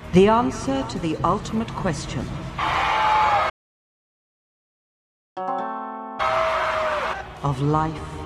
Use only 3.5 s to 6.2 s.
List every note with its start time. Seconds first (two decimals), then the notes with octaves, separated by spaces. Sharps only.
5.37 F#3
5.48 C4
5.58 A3